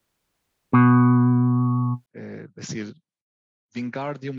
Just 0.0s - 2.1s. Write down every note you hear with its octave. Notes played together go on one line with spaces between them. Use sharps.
B2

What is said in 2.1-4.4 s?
eh, decir Vingardium